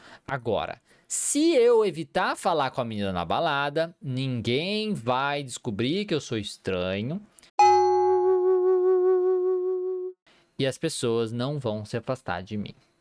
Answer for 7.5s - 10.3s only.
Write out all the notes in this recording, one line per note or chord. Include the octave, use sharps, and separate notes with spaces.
F#4 G#5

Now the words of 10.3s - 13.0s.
e as pessoas não vão se afastar de mim.